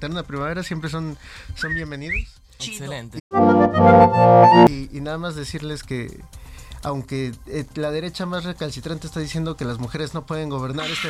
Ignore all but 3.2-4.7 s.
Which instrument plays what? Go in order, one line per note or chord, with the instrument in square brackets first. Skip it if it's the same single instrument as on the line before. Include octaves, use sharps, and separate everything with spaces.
[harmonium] G2 F3 A#3 G4
A#4
D5
G2 F3 A#3 D#5
F5
A5
A#2 F3 A#3 A5
A5
A#2 F3 A#5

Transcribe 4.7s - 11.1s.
Y, y nada más decirles que aunque eh, la derecha más recalcitrante está diciendo que las mujeres no pueden gobernar este